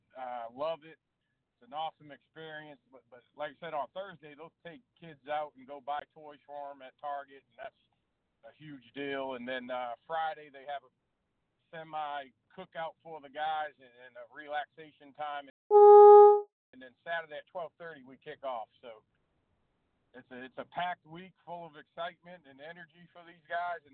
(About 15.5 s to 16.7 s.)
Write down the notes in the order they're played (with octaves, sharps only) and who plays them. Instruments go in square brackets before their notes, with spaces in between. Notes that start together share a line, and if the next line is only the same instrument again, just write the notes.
[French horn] G#4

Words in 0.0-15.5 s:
uh, love it. It's an awesome experience. But, but like I said, on Thursday, they'll take kids out and go buy toys for them at Target, and that's a huge deal. And then uh, Friday, they have a semi cookout for the guys and, and a relaxation time.